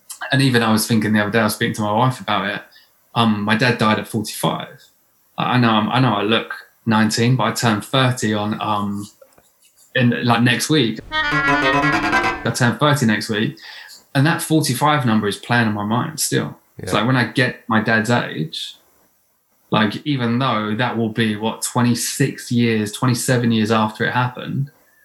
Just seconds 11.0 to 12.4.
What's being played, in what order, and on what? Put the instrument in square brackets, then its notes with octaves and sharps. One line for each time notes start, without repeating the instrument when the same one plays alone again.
[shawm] D#4
D4
[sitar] D3 [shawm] C#4
[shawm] C#4
[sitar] C#3
[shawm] D4
[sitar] C3 [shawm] D#4
[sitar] C#3
[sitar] D3 [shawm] C#4
[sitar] G#2
G#2
A2
A2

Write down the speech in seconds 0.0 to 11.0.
and even I was thinking the other day, I was speaking to my wife about it. Um, my dad died at 45. I know, I'm, I know, I look 19, but I turn 30 on um, in like next week.